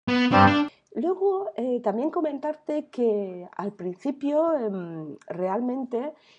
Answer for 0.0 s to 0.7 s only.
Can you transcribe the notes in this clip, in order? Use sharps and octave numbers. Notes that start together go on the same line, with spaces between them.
B3
G2 G3 C4
D4